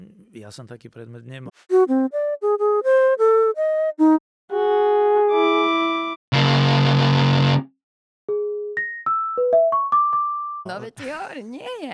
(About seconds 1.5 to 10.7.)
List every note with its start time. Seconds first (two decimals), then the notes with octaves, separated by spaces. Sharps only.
1.71 F#4
1.88 C4
2.13 D5
2.42 G#4
2.59 G#4
2.84 C5
3.19 A4
3.56 D#5
3.99 D#4
4.52 F#4 G#4
5.32 E4 D6
6.33 C#3 A#3
8.29 G#4
8.77 A#6
9.06 E6
9.38 B4
9.53 E5
9.72 C#6
9.92 D6
10.13 D6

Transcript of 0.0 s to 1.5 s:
ja som taký predmet nemal.